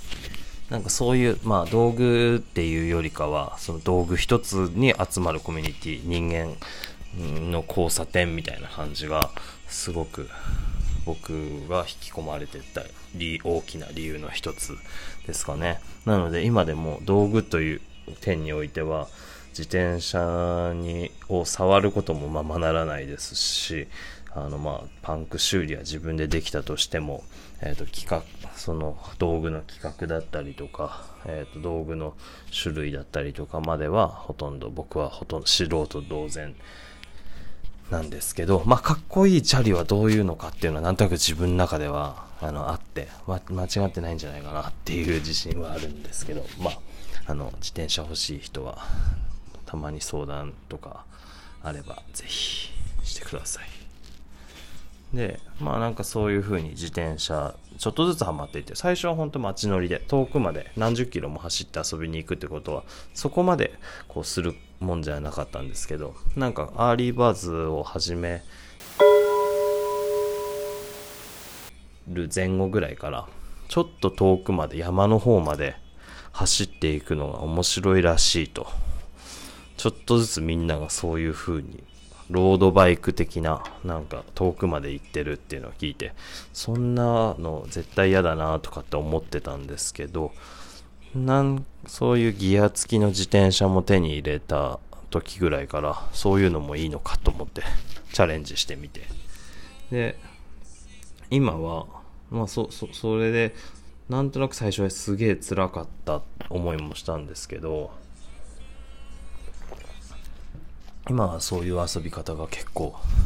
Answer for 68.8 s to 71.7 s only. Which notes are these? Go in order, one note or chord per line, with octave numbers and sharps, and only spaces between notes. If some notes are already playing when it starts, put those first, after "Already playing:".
G#4 D5 B5